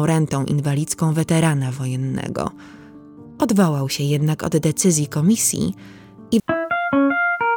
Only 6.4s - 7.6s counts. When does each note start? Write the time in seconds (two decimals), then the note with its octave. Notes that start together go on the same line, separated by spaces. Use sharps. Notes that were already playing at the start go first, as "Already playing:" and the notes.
6.49 E4
6.71 F5
6.93 C#4
7.10 F5
7.41 A#4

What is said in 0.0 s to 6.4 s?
rentą inwalidzką weterana wojennego. Odwołał się jednak od decyzji komisji i